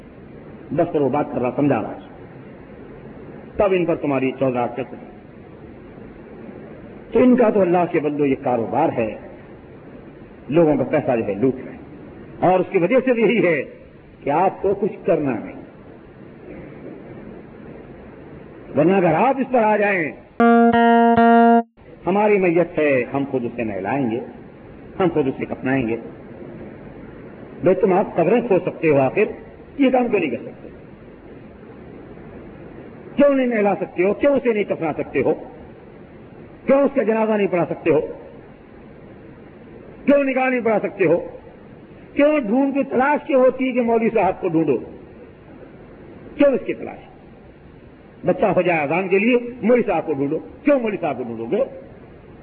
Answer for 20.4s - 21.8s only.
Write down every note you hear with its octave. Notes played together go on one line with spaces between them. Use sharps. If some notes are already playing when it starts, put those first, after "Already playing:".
Already playing: A#3
A#3
A#3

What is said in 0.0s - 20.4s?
بس پر وہ بات کر رہا، سمجھا رہا ہے۔ تب ان پر تمہاری چودہ کر تو ان کا تو اللہ کے بندو یہ کاروبار ہے۔ لوگوں کا پیسہ جو ہے لوٹ رہے اور اس کی وجہ سے یہی ہے کہ آپ کو کچھ کرنا نہیں۔ ورنہ اگر آپ اس پر آ جائیں،